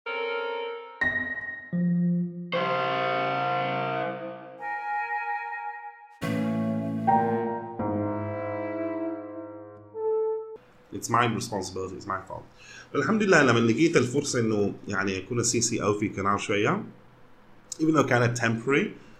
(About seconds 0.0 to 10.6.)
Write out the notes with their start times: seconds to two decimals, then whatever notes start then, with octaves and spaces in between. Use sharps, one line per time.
0.07 C4 C#4 A4 A#4
1.01 A#6
1.73 F3
2.53 E4 C5
4.58 A#4 G#5
6.22 A2 E3 A3 A#3 C#4
7.07 A#2 G5 A#5
7.79 G#2 E4
9.95 A4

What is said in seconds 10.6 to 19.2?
it's my responsibility it's my fault. الحمد لله لما لقيت الفرصة إنه يعني اكون السي سي أو في قناه شوية even though كانت temporary